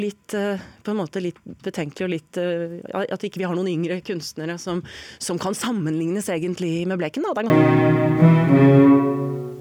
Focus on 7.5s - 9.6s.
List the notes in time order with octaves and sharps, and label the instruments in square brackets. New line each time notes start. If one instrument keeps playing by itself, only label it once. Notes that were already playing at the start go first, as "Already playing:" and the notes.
Already playing: [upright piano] B2 C#4 [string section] D#3
[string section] E3
C#3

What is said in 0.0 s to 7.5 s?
litt uh, på en måte litt betenkelig og litt uh, At ikke vi har noen yngre kunstnere som, som kan sammenlignes egentlig med Bleken. Da. Det er